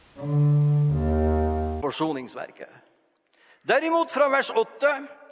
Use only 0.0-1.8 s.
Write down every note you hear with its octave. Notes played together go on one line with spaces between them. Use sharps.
D3
D#2